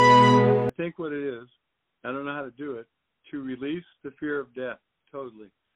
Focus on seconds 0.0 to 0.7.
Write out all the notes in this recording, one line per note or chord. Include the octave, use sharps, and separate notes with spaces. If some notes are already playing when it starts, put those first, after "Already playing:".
Already playing: B2 G#3 B3 B5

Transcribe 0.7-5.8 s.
think what it is, I don't know how to do it, to release the fear of death totally.